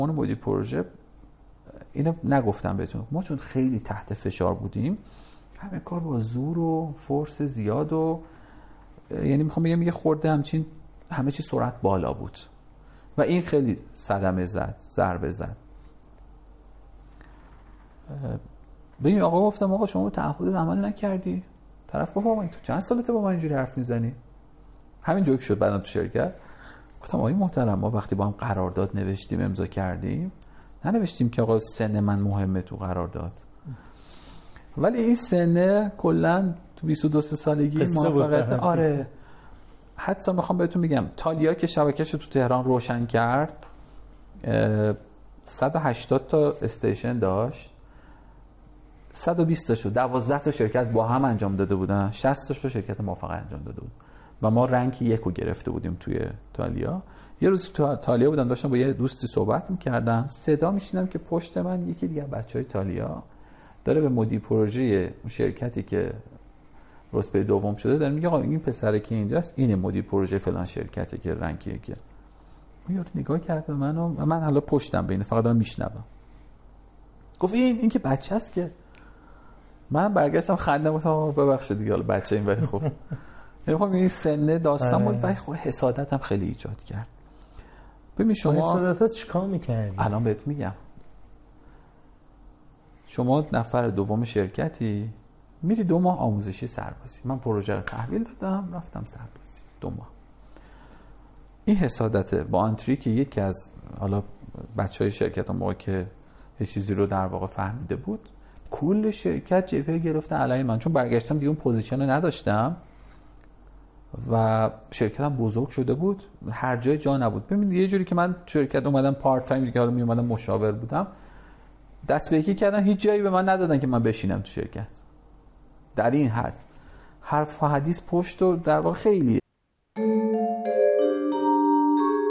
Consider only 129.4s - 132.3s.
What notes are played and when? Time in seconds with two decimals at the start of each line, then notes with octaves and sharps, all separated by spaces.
129.96 G#3 A3 A4 C#5
130.34 F5
130.65 G#4 C5 D5
130.99 D4 G4
131.32 D4 G4 A#5
131.97 G4 G#4 C#6